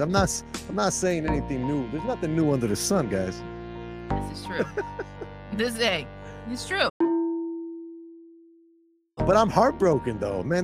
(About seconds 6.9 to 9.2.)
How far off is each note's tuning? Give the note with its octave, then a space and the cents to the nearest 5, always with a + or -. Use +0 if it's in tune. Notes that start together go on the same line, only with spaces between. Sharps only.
E4 +20